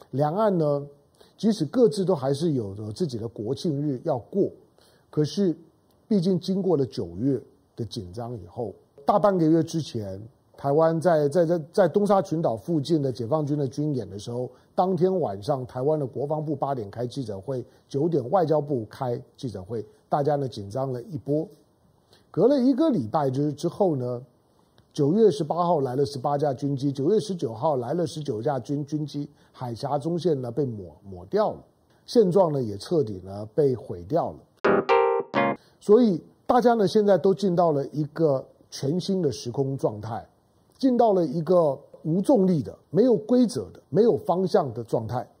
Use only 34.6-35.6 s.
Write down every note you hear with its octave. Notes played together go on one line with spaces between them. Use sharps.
G2 B2 E3 F3 G3 G#3
G4 A4 A#4 C5 G#5
C#2 A#2 C#4 F4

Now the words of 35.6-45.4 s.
所以大家呢现在都进到了一个全新的时空状态。进到了一个无重力的、没有规则的、没有方向的状态。